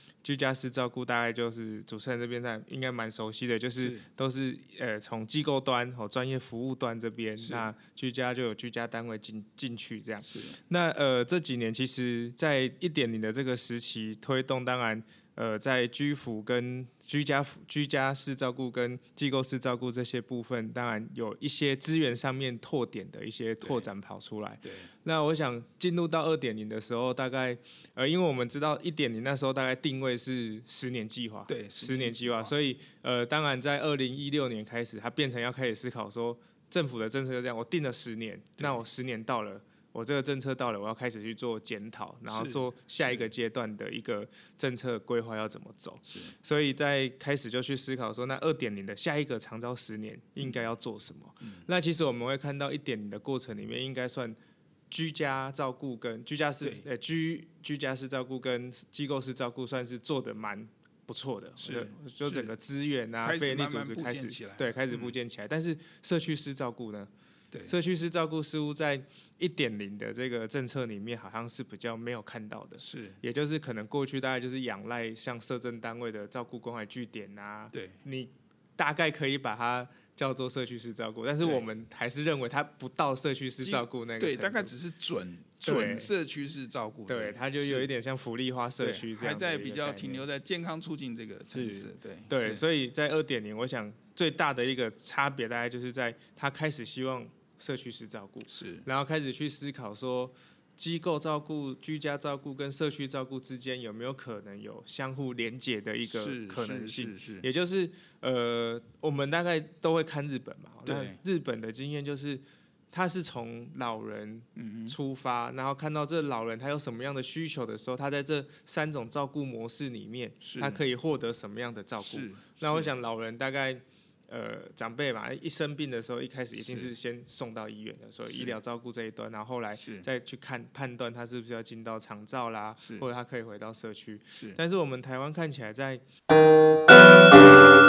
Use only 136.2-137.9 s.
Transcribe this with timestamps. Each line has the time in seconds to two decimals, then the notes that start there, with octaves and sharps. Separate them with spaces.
136.30 D#3
136.88 E3 F#3 B3 F6 F#6 E7
137.32 G2 C#3 D6